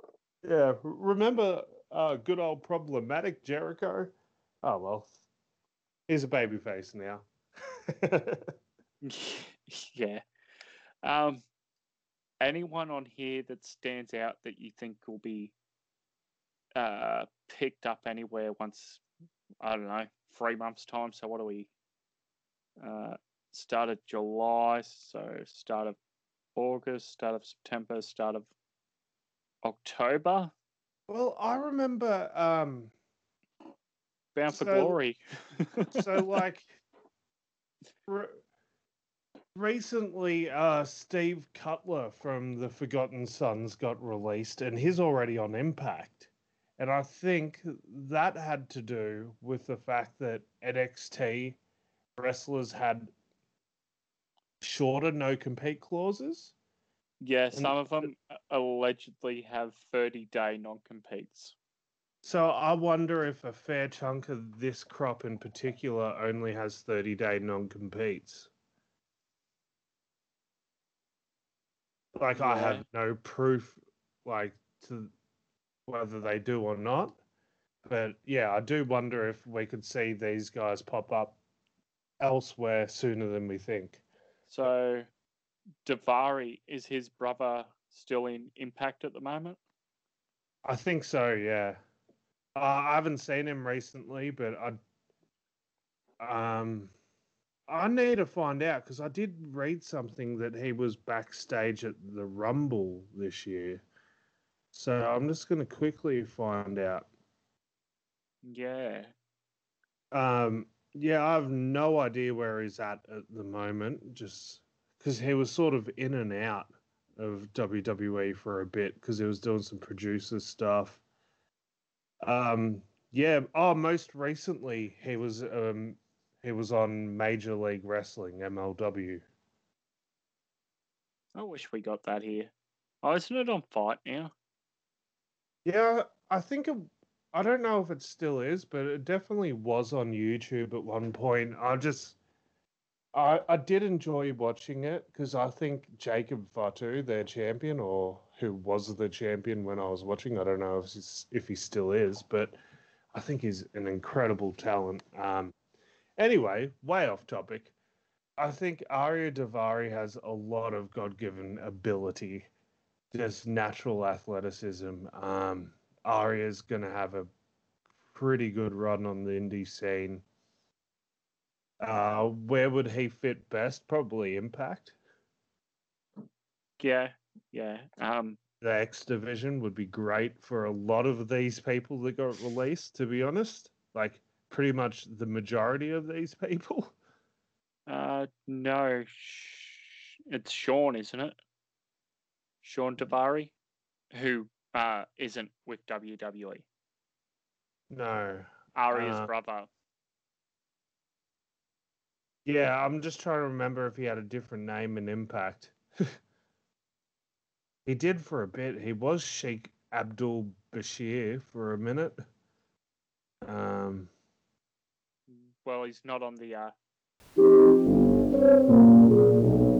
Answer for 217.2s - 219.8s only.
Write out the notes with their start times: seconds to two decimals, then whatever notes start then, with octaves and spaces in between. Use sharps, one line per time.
217.37 F3 C4 D#4 G4
217.85 G1
218.32 C4 C5 C#5
218.68 C2 F#2 A#2 A#3
219.09 A#2 G#4
219.41 B1